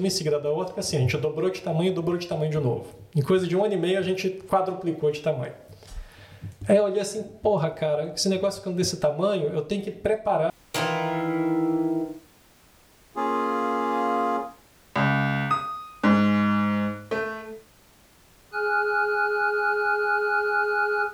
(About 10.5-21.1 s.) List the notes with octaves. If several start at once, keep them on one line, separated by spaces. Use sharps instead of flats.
D#3 E3 E4 F4
A#3 C#4 F4 G#4
C#2
D#6
G#2
A3
G#4 G#5 F6 F#6